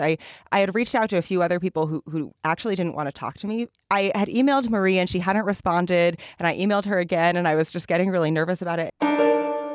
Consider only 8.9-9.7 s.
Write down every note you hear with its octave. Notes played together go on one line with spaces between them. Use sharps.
D4 D#4
A#4 D5